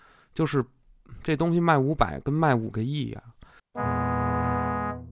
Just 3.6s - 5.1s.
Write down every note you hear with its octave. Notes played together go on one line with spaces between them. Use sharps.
E2 A#2 G#3 B3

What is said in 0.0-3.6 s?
就是这东西卖五百跟卖五个亿呀，